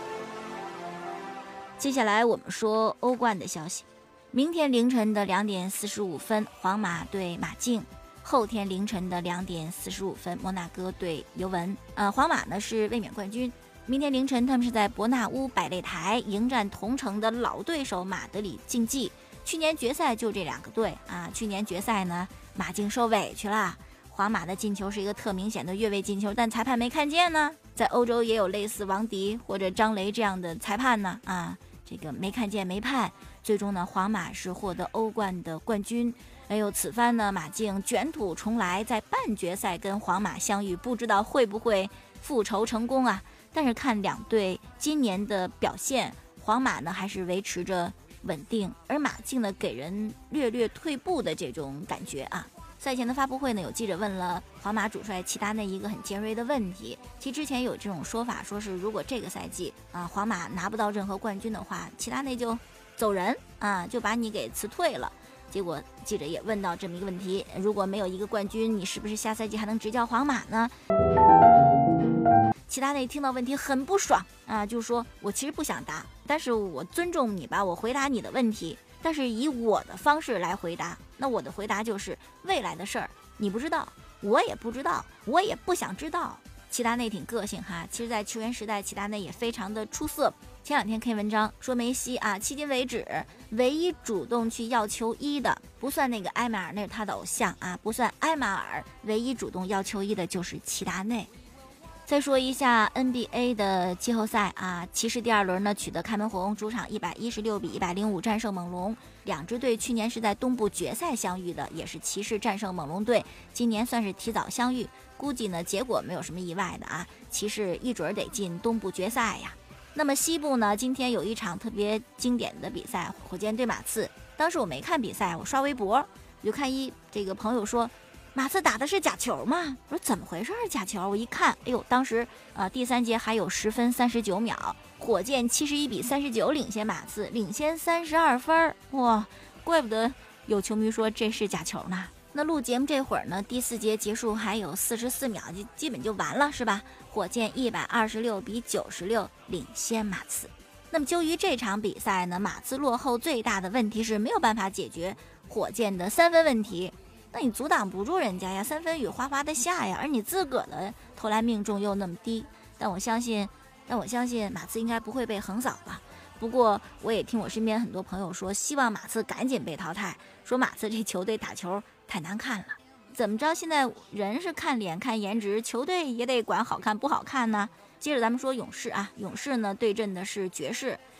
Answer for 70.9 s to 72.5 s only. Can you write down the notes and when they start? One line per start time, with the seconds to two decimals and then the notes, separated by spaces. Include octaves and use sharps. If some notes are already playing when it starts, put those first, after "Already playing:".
Already playing: G3 E5
70.99 E2
71.13 E2 A5
71.27 E3 G5
71.42 A#3 F5
71.57 C#3
71.72 C#3
71.87 E3
72.02 A#3
72.16 E3
72.25 F5
72.31 A2 G5